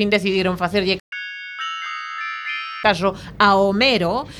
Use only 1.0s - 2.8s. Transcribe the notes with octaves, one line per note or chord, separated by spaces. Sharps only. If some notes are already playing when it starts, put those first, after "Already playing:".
F#6 G#6 C#7 F7
E6 G6 A#6 F7 F#7
D#6 E6 G6 C7
A6 D7
A6 C7 D7 D#7 G7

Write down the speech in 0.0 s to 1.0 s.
fin decidiron facerlle